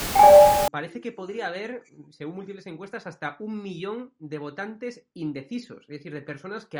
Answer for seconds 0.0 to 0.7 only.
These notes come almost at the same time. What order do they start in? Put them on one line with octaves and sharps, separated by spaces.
G5 G#5 D5 C#5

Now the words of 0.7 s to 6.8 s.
parece que podría haber, según múltiples encuestas, hasta un millón de votantes indecisos, es decir, de personas que